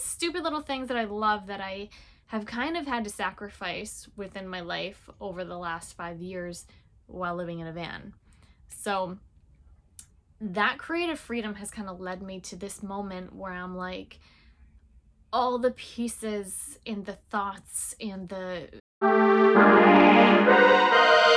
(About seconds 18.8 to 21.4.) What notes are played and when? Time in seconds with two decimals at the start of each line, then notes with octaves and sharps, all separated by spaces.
19.01 A3 G4
19.55 G3 G#3 A#3 D4 F4 G#4
20.46 B4 C5 F#5 A#5
20.91 A#4 D#5 F5 C6 F#6 G6